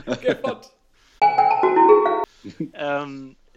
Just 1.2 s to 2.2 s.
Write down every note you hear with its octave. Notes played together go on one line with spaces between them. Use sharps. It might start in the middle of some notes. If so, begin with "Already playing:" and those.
G#5
G5
A5
F#4
E4
G#4
F5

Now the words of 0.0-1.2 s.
Gott.